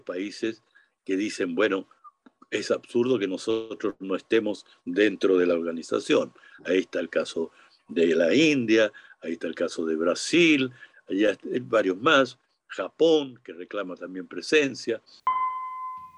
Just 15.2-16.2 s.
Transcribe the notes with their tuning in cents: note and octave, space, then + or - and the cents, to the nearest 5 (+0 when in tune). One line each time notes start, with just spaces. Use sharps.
C6 -35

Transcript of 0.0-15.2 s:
países que dicen, bueno, es absurdo que nosotros no estemos dentro de la organización. Ahí está el caso de la India, ahí está el caso de Brasil, hay varios más, Japón, que reclama también presencia,